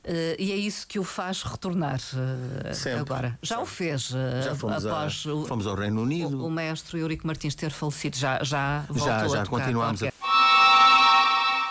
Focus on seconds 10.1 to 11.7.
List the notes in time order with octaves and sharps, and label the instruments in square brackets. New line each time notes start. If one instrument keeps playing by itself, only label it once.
[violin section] G5 A#5 C#6 D6 E6